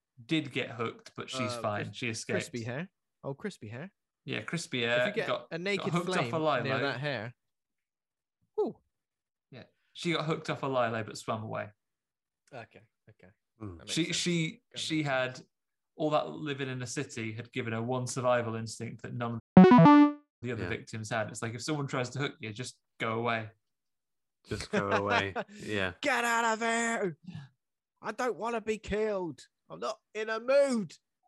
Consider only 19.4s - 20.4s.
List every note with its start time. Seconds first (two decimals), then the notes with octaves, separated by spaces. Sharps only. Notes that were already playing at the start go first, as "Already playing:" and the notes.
19.57 F#3
19.64 F#4
19.71 B3
19.78 E3
19.85 D4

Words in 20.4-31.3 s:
the other Yeah. victims had. It's like if someone tries to hook you, just go away. Just go away. yeah. Get out of here! I don't want to be killed. I'm not in a mood.